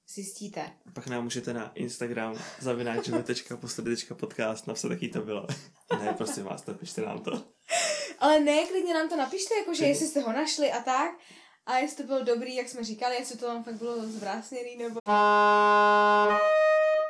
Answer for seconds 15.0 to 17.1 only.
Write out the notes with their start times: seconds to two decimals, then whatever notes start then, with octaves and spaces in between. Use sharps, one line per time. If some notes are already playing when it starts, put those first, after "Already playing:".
15.07 G#3
16.29 D#5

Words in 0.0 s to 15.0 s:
zjistíte. Pak nám můžete na Instagram zavináčeme.podcast napsat, jaký to bylo. ne, prosím vás, napište nám to. Ale ne, klidně nám to napište, jakože jestli jste ho našli a tak. A jestli to bylo dobrý, jak jsme říkali, jestli to tam fakt bylo zvrásněný nebo